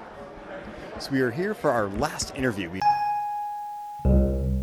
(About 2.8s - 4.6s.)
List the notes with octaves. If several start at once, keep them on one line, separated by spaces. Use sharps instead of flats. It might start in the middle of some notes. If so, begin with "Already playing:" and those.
G#5
C2